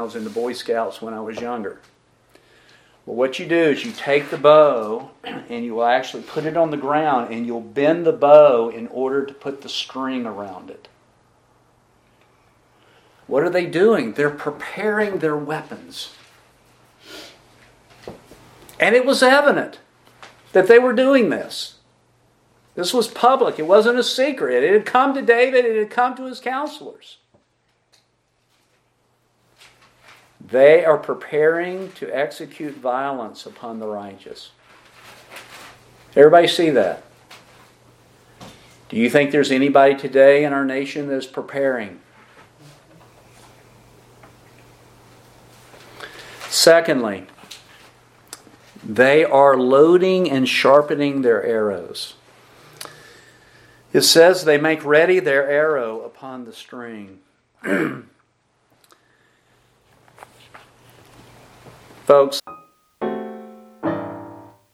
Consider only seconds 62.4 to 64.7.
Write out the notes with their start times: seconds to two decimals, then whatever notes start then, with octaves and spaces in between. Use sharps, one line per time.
62.47 D#6
63.02 A3 C4 F#4 G4
63.83 A1 G2 E3 E4 D5 D#5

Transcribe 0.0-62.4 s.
I was in the Boy Scouts when I was younger. But what you do is you take the bow and you will actually put it on the ground and you'll bend the bow in order to put the string around it. What are they doing? They're preparing their weapons. And it was evident that they were doing this. This was public, it wasn't a secret. It had come to David, it had come to his counselors. They are preparing to execute violence upon the righteous. Everybody see that? Do you think there's anybody today in our nation that's preparing? Secondly, they are loading and sharpening their arrows. It says they make ready their arrow upon the string. Folks,